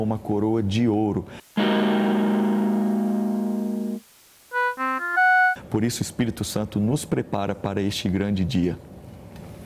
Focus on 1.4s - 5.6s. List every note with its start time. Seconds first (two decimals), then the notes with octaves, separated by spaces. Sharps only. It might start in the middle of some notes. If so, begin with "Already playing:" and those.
1.57 G#3 A#3 D#4 F#4 G4
4.54 B4
4.79 C4
5.00 F4
5.17 F#5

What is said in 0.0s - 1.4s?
uma coroa de ouro.